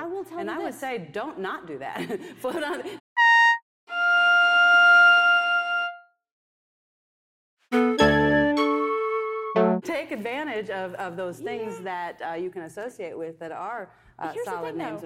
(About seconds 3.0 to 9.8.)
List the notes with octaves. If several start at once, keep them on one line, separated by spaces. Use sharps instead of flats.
A#5
F5 F6
B3 A4
D2 D4 A4 D5 G#6
A4 C#6
F#3 A3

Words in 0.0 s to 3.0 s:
I will tell and you I this. would say, don't not do that. Float on.